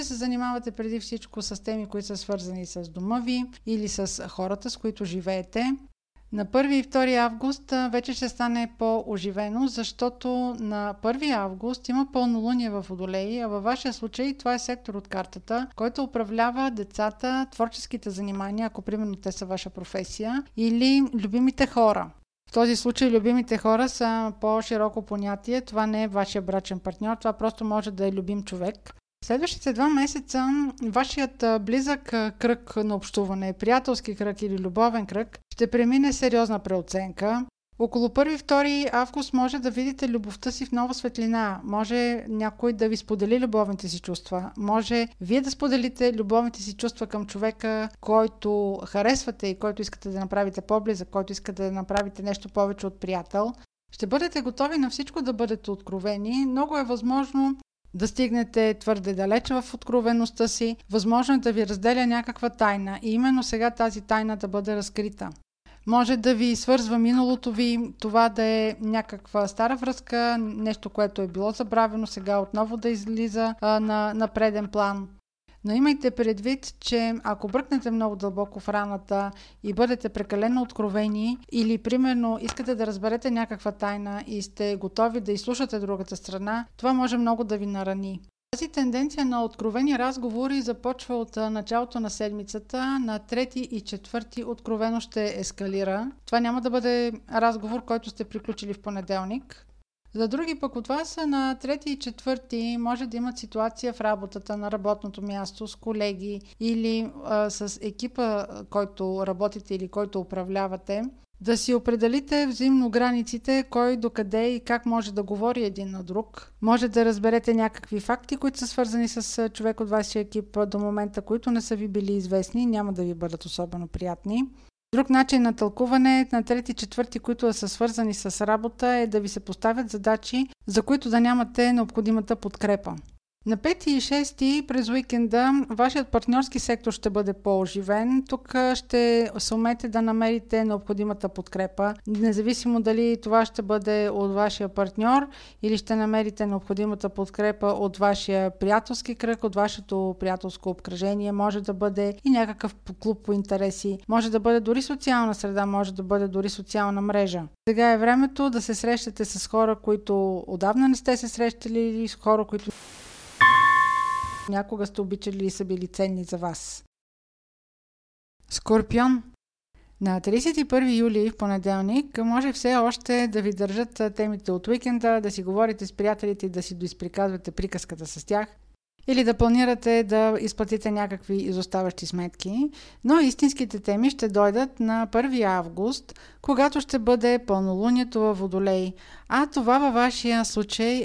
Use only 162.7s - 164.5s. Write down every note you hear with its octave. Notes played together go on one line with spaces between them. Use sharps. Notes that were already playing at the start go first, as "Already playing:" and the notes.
C6 C#6 A6